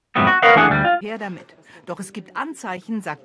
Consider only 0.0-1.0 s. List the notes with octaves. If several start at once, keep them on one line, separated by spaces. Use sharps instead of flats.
F2 G#2 C3 F#3 G3 B3
F#4
A#4 B4 C#5 D#5 F5 F#5
E3 A3 D4 G#4 F#5
D2 G3
F4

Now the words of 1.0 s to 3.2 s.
her damit. Doch es gibt Anzeichen, sagt